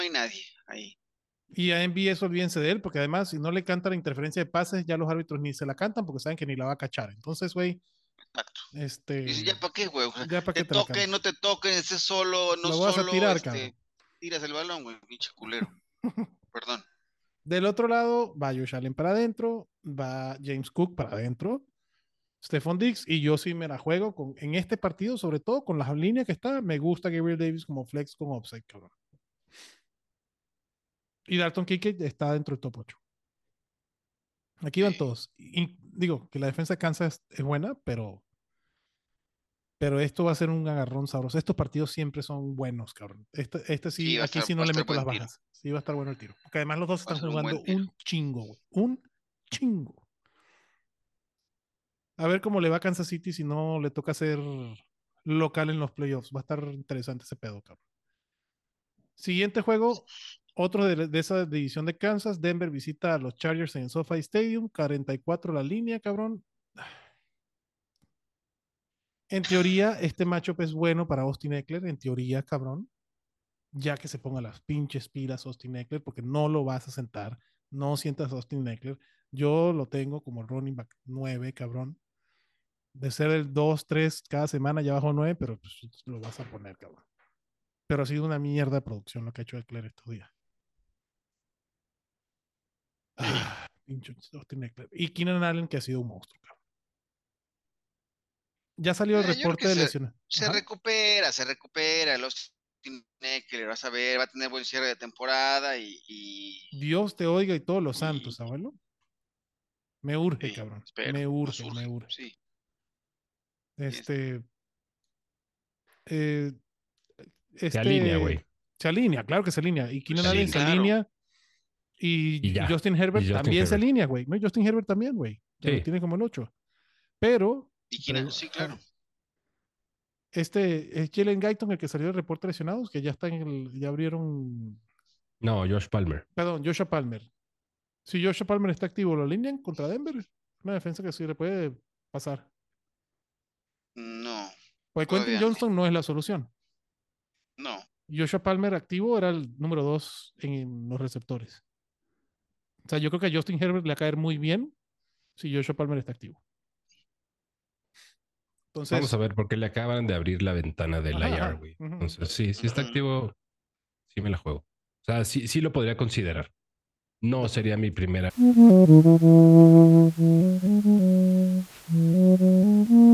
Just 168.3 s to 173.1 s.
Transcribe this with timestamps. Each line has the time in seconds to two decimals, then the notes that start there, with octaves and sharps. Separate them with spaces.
168.38 B3
168.55 A#3
168.70 F#3
168.87 D#3
169.03 E3
169.20 E3
170.17 E3
170.42 F#3
170.61 F#3
170.67 G#3
170.83 G#3
170.99 F#3
171.89 E3
172.14 F#3
172.39 F#3
172.64 G#3
172.88 A#3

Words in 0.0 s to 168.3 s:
hay nadie ahí. Y a MBS olvídense de él, porque además, si no le canta la interferencia de pases, ya los árbitros ni se la cantan porque saben que ni la va a cachar. Entonces, güey, Exacto. este. Dices, ya para qué, güey. Ya para qué te toquen, cantan. no te toquen, estés solo, no Lo vas a solo, tirar, este, tiras el balón, güey, pinche culero. Perdón. Del otro lado, va Josh Allen para adentro, va James Cook para adentro, Stephon Diggs, y yo sí me la juego con, en este partido, sobre todo con las líneas que está, me gusta Gabriel Davis como flex con cabrón. Y Dalton Kincaid está dentro del top 8. Aquí van Sí. todos. Y digo que la defensa de Kansas es buena, pero pero esto va a ser un agarrón sabroso. Estos partidos siempre son buenos, cabrón. Este, este sí, aquí estar- sí no le meto las tiro. bajas. Sí va a estar bueno el tiro. Porque además los dos Va están un jugando un chingo, güey. Un chingo. A ver cómo le va a Kansas City si no le toca ser local en los playoffs. Va a estar interesante ese pedo, cabrón. Siguiente juego, otro de, de esa división de Kansas. Denver visita a los Chargers en SoFi Stadium. 44 la línea, cabrón. En teoría, este matchup es bueno para Austin Eckler. En teoría, cabrón. Ya que se ponga las pinches pilas Austin Eckler, porque no lo vas a sentar. No sientas a Austin Eckler. Yo lo tengo como running back 9, cabrón. De ser el 2, 3 cada semana, ya bajo 9, pero pues, lo vas a poner, cabrón. Pero ha sido una mierda de producción lo que ha hecho Eckler estos días. Ah, pinche Austin Eckler. Y Keenan Allen, que ha sido un monstruo, cabrón. Ya salió el reporte de lesiones. Se recupera, se recupera. Los que le vas a ver, va a tener buen cierre de temporada y, y- Dios te oiga y todos los Y- santos, abuelo. Me urge, sí, cabrón. espero, me urge, urge, me urge. Sí. Este. eh, Se este- alinea, güey. Se alinea, claro que se alinea. Y Keenan Allen se alinea. alinea. Y, Y ya. Justin Herbert Y Justin también se Herbert. alinea, güey. No, Justin Herbert también, güey. Ya Sí. lo tiene como el 8. Pero. Pero- sí, claro. Este es Jalen Guyton el que salió del reporte lesionados, que ya están en el, ya abrieron. No, Josh Palmer. Perdón, Joshua Palmer. Si Joshua Palmer está activo, lo alinean contra Denver. Una defensa que sí le puede pasar. No, Todavía Quentin. Johnston no es la solución. no. Joshua Palmer activo era el número dos en los receptores. O sea, yo creo que a Justin Herbert le va a caer muy bien si Joshua Palmer está activo. Entonces, Vamos a ver, porque le acaban de abrir la ventana del Ajá, IR, güey. Entonces, sí, si está activo, sí me la juego. O sea, sí, sí lo podría considerar. No sería mi primera